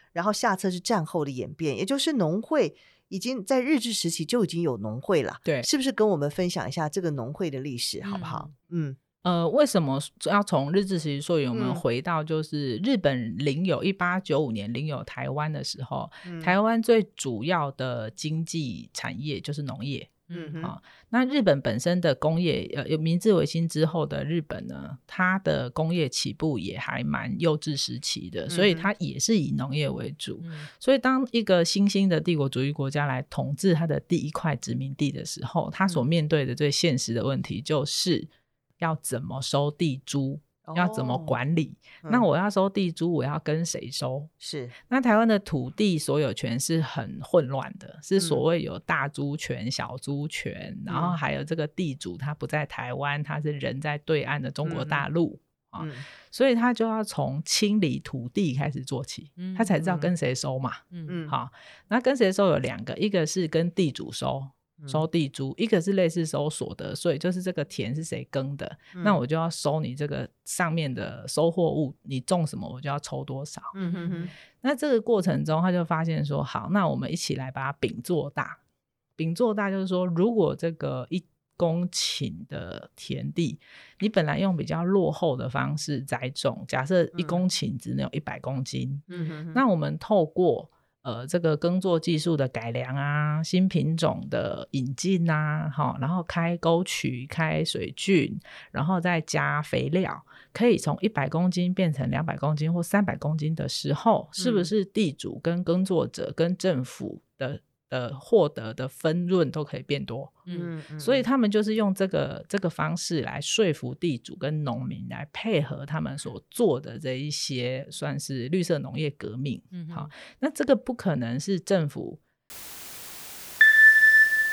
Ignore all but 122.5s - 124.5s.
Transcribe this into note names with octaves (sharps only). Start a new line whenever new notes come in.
A6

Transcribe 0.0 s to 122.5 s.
然后下册是战后的演变，也就是农会已经在日治时期就已经有农会了，对，是不是跟我们分享一下这个农会的历史，好不好？嗯，嗯呃，为什么要从日治时期溯源？我们回到就是日本领有一八九五年领有台湾的时候，嗯、台湾最主要的经济产业就是农业。嗯，好、哦。那日本本身的工业，呃，有明治维新之后的日本呢，它的工业起步也还蛮幼稚时期的，所以它也是以农业为主。嗯、所以当一个新兴的帝国主义国家来统治它的第一块殖民地的时候，它所面对的最现实的问题就是要怎么收地租。要怎么管理？那我要收地租，我要跟谁收？是那台湾的土地所有权是很混乱的，是所谓有大租权、小租权，嗯、然后还有这个地主他不在台湾，他是人在对岸的中国大陆、嗯、啊，嗯、所以他就要从清理土地开始做起，嗯、他才知道跟谁收嘛。嗯嗯，好，那跟谁收有两个，一个是跟地主收。收地租，一个是类似收所得税，就是这个田是谁耕的，嗯、那我就要收你这个上面的收获物，你种什么我就要抽多少。嗯哼哼。那这个过程中，他就发现说，好，那我们一起来把它饼做大。饼做大就是说，如果这个一公顷的田地，你本来用比较落后的方式栽种，假设一公顷只能有一百公斤。嗯哼哼。那我们透过呃，这个耕作技术的改良啊，新品种的引进啊，好，然后开沟渠、开水菌，然后再加肥料，可以从一百公斤变成两百公斤或三百公斤的时候，是不是地主跟耕作者跟政府的？呃，获得的分润都可以变多，嗯，嗯，所以他们就是用这个这个方式来说服地主跟农民来配合他们所做的这一些算是绿色农业革命，嗯，好，那这个不可能是政府。